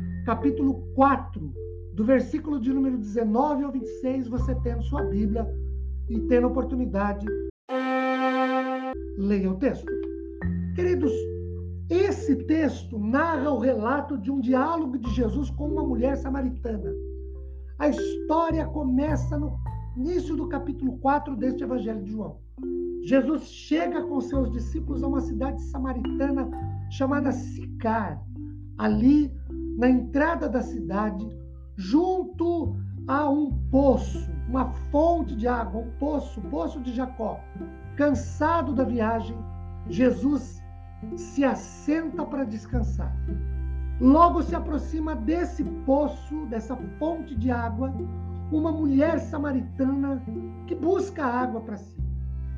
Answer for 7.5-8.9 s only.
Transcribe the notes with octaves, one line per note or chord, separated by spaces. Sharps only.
C4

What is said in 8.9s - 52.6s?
leia o texto. Queridos, esse texto narra o relato de um diálogo de Jesus com uma mulher samaritana. A história começa no início do capítulo 4 deste Evangelho de João. Jesus chega com seus discípulos a uma cidade samaritana chamada Sicar. Ali, na entrada da cidade, junto a um poço, uma fonte de água, um poço, poço de Jacó. Cansado da viagem, Jesus se assenta para descansar. Logo se aproxima desse poço, dessa fonte de água, uma mulher samaritana que busca água para si.